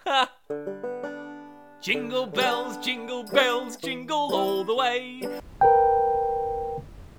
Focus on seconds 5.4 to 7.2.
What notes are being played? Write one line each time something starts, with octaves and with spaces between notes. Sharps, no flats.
A#4 B4 G5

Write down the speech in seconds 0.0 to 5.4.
Ha! Jingle bells, jingle bells, jingle all the way.